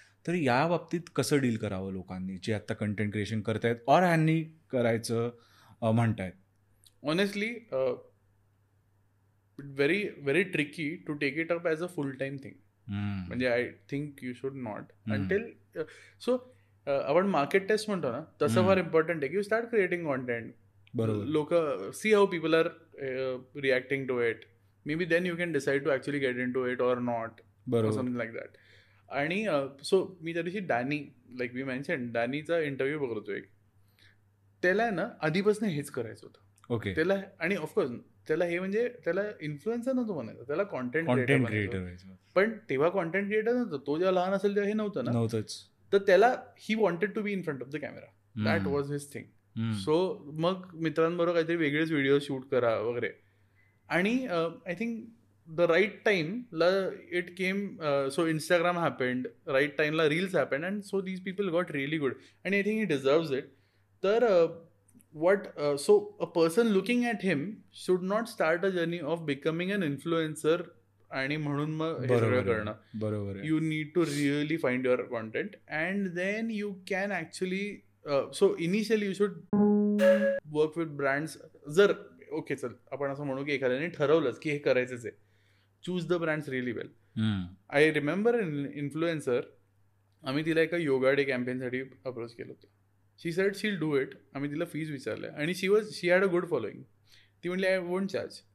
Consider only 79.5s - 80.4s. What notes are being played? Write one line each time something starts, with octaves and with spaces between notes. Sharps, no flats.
G#3
C#5